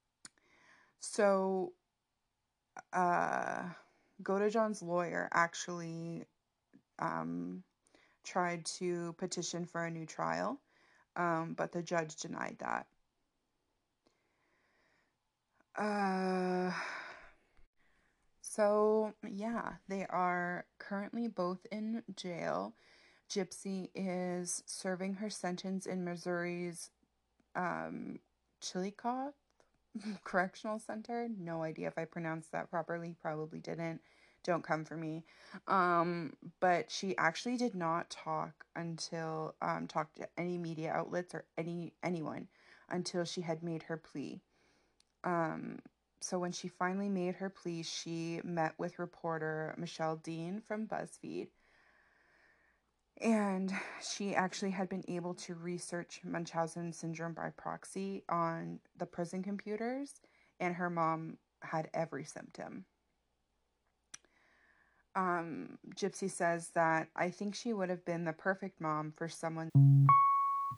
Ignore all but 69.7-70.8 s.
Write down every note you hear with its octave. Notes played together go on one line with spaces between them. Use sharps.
C#3
C#6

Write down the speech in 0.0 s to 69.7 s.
so uh, Godejohn's lawyer actually um, tried to petition for a new trial, um, but the judge denied that. Uh, so, yeah, they are currently both in jail. Gypsy is serving her sentence in Missouri's um, Chillicothe Correctional Center. No idea if I pronounced that properly. Probably didn't. Don't come for me. Um, but she actually did not talk until um, talk to any media outlets or any anyone until she had made her plea. Um, so when she finally made her plea, she met with reporter Michelle Dean from BuzzFeed and she actually had been able to research Munchausen syndrome by proxy on the prison computers, and her mom had every symptom. Um, Gypsy says that I think she would have been the perfect mom for someone